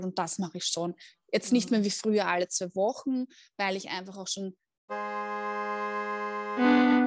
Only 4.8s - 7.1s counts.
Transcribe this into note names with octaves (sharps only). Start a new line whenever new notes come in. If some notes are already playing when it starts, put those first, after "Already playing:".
G#3 G#4 C5
B3 D4